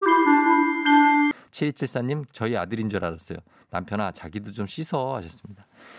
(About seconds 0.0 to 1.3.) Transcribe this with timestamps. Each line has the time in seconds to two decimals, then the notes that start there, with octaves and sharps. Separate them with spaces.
0.02 G4
0.06 E4 G6 C7 G7
0.26 D4
0.45 E4
0.85 D4 G6 C7 G7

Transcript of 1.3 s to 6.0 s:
7274님, 저희 아들인 줄 알았어요. 남편아, 자기도 좀 씻어 하셨습니다.